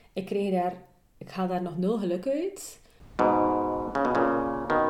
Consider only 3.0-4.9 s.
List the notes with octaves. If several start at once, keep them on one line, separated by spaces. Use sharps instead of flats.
G#2 B2
C#3
B2
A#2 C#3
B2 D#3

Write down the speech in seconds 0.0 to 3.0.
ik, krijg daar, ik haal daar nog nul geluk uit.